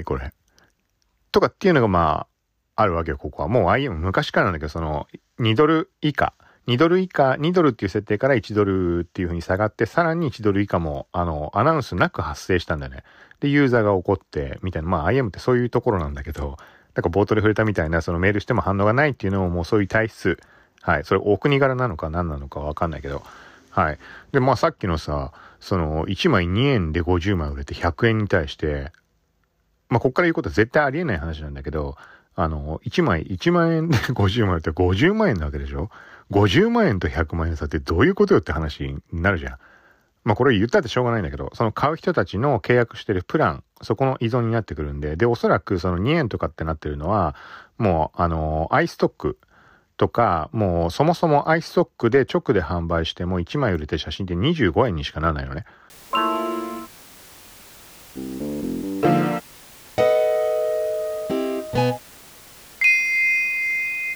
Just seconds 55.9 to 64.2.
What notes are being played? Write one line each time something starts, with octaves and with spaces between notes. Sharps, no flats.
A3 A#3 E4 F4 C#5 C6 E6 F7
C2
D2
F1
G2
G#2 D3 F3 A#3
A4 B4 D#5 F#5
C4 E4 G4
B2 B3 G#5
C7 D#7